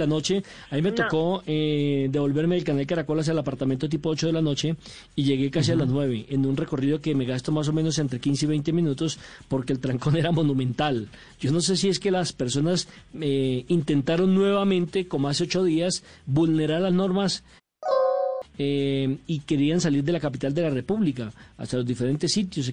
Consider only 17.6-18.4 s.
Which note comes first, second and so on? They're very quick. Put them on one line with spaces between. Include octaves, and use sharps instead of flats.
D#5 F#5 C#5 C5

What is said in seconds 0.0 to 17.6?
la noche. A mí me No. tocó eh, devolverme del canal Caracol hacia el apartamento tipo 8 de la noche y llegué casi a las 9 en un recorrido que me gasto más o menos entre 15 y 20 minutos porque el trancón era monumental. Yo no sé si es que las personas eh, intentaron nuevamente, como hace ocho días, vulnerar las normas